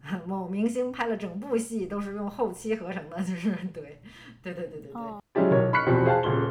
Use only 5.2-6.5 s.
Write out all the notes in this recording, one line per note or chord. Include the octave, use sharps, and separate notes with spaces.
F#3 G#3 C#4 E4 G4 D5
B1 A#4 C#5
B5 C#6 F6 F#6 B6 C#7
E2 B2 F3 C4 F#4 G4
G#4 C5 F5 G5 A5 F#6
D#1 C#3 C6 G7